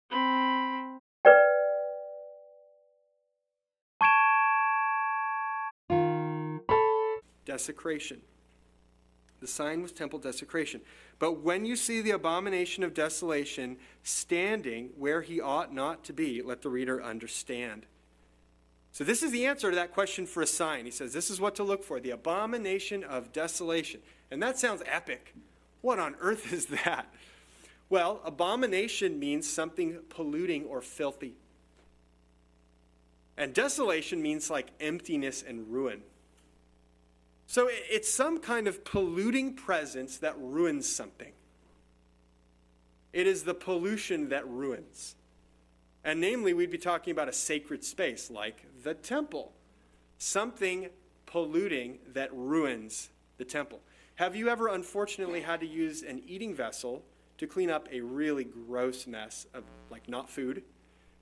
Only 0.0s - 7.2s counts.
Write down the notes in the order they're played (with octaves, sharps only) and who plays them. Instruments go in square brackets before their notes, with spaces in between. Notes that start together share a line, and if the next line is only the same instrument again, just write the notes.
[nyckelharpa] C4 B5
[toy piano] B4 D5 G5
[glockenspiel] A5 C#6 G#6 D7 E7
[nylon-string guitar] D#3 F4
[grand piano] A4 B5 [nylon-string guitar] C#5